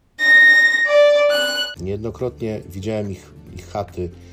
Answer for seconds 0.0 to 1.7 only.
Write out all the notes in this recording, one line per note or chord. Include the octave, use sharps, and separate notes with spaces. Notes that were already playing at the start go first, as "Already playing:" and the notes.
A#6
D5
F#6